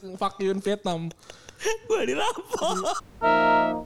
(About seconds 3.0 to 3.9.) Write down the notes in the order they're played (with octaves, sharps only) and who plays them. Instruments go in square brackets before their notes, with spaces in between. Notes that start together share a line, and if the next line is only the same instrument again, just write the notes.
[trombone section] F3 A#3 D#4 [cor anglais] A#4 [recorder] E5